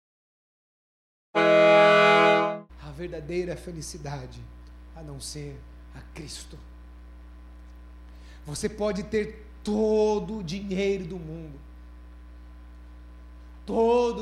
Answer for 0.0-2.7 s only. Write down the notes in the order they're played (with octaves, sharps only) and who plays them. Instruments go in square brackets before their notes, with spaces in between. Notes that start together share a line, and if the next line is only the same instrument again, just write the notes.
[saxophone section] E3 G#3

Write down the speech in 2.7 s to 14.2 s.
a verdadeira felicidade a não ser a Cristo. Você pode ter todo o dinheiro do mundo, todo